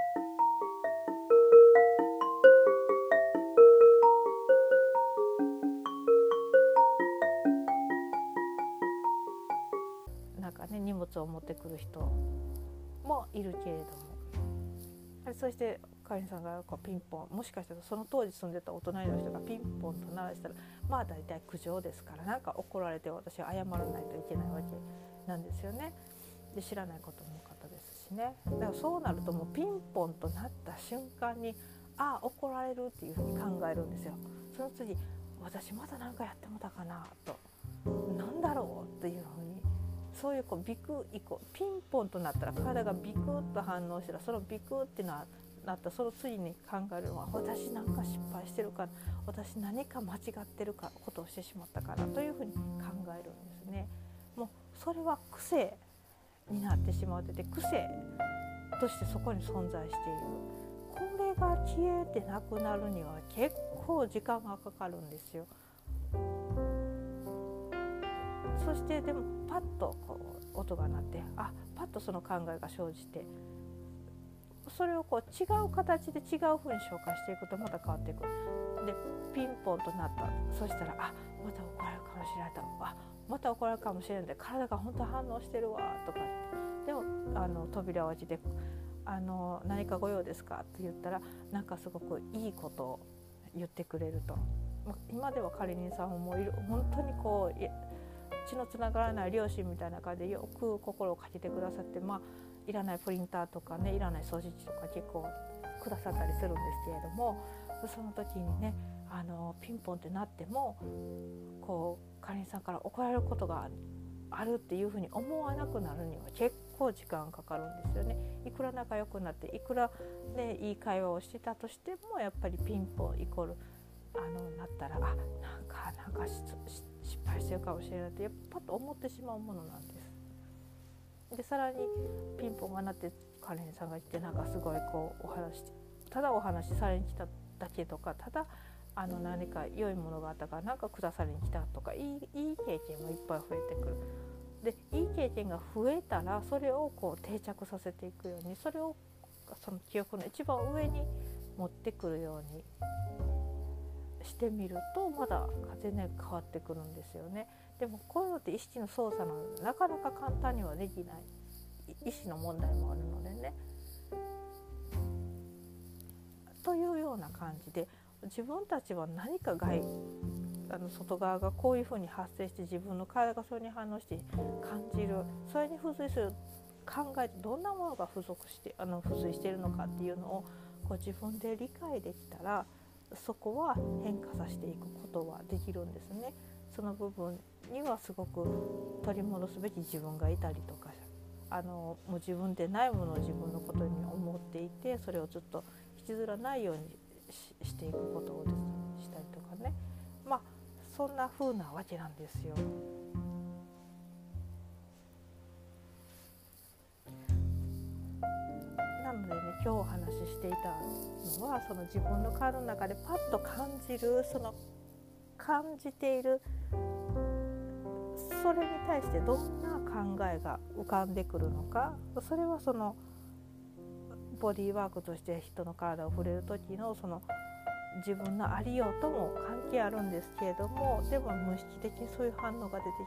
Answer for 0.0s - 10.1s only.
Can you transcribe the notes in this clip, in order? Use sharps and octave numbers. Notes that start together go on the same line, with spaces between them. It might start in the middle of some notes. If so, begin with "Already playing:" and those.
Already playing: F5
E4
A#5
G4
E5
E4
A#4
A#4
F5
E4
C6
C5
G4
G4
E5
E4
A#4
A#4
A#5
G4
C5
C5
A#5
G#4
C#4
C#4
C#6
A#4
C#6
C5
A#5
F4
E5
C#4
G5
F4
G#5
F4
G#5
F4
A#5
G4
G#5
G4